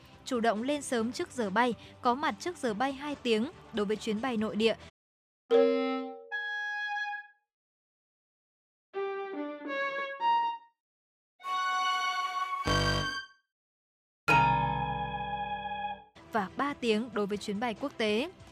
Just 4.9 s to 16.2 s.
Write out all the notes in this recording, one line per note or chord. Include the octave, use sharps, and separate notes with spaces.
C4 A#4 C#5
G#5
G4
D4
C#5
A#5
F#5 C#6 F#6
G1 G6
B1 G2 C3 D#3 A4 G#5 A#5 F6